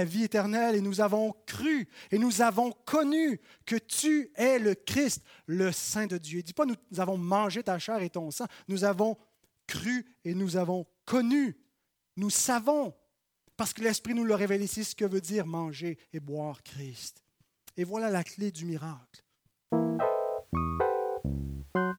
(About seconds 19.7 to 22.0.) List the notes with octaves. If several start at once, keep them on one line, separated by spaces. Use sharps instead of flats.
E3 A#3 E4
A4 B4 C5 D#5 E5 G5
E2 C#6 D#6
G4 A4 B4 C5 F#5 G5
C#2
F#3 C6 F#6 G6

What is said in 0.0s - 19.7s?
vie éternelle et nous avons cru et nous avons connu que tu es le Christ, le Saint de Dieu. Il dit pas nous avons mangé ta chair et ton sang, nous avons cru et nous avons connu. Nous savons, parce que l'Esprit nous l'a révélé ici, ce que veut dire manger et boire Christ. Et voilà la clé du miracle.